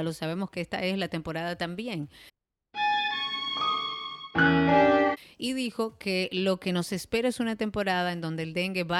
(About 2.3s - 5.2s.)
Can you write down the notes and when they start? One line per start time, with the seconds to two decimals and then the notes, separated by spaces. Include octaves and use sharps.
2.75 G#5 A6
3.13 C#6
3.57 D6 D#6
4.35 E2 C#4 A#4 F#6
4.68 D4 G4 D5 G#5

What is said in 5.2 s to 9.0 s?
Y dijo que lo que nos espera es una temporada en donde el dengue va